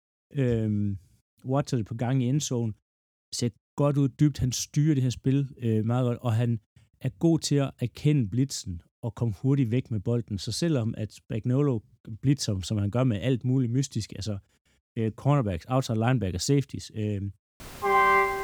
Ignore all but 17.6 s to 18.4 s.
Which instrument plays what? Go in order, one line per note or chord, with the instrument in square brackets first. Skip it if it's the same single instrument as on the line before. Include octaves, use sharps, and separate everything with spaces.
[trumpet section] G3 G4 C6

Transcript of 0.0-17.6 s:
øh, Watson på gang i endzone, ser godt ud dybt, han styrer det her spil øh, meget godt, og han er god til at erkende blitzen og komme hurtigt væk med bolden. Så selvom at Spagnolo blitzer, som han gør med alt muligt mystisk, altså øh, cornerbacks, outside linebacker, safeties, øh,